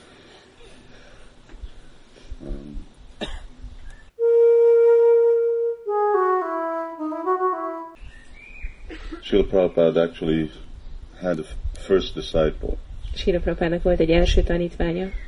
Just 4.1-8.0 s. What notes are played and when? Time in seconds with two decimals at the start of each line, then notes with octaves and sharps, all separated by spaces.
4.19 A#4
5.86 G#4
6.14 F#4
6.41 E4
6.98 D#4
7.11 E4
7.25 F#4
7.39 F#4
7.53 E4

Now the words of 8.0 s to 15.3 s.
Srila Prabhupada actually had a first disciple. Sila Prabhupádnak volt egy első tanítványa.